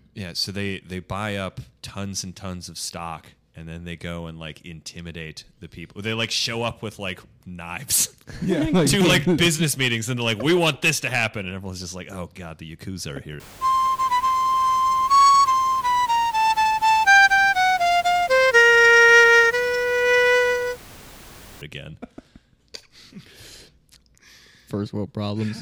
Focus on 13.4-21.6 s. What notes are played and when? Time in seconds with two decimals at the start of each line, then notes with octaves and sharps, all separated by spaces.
13.62 C6
13.98 C6
14.10 B5
14.22 C6
15.09 C#6
15.47 C6
15.83 B5
16.08 A#5
16.33 A5
16.56 A5
16.81 A5
17.06 G5
17.30 G5
17.55 F#5
17.79 F5
18.04 F5
18.29 C5
18.53 A#4
19.52 B4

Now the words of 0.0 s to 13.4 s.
Yeah, so they they buy up tons and tons of stock, and then they go and like intimidate the people. They like show up with like knives Yeah, to like business meetings, and they're like, "We want this to happen," and everyone's just like, "Oh god, the yakuza are here